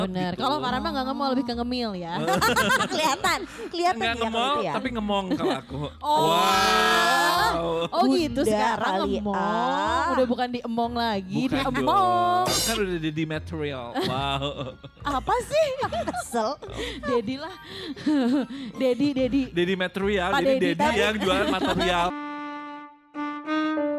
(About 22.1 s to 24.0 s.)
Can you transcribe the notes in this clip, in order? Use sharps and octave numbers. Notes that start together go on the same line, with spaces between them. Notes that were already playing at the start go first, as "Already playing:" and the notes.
Already playing: D4
D4
D#4
D4